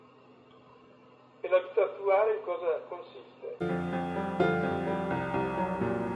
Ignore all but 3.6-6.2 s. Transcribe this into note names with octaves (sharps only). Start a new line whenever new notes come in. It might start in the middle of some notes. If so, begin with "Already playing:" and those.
Already playing: D3 F3 F4
F2
F2
G3
D3 F3 F4
F2
G3
C2
C2
F#3
A#2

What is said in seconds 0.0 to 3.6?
E la vita attuale in cosa consiste?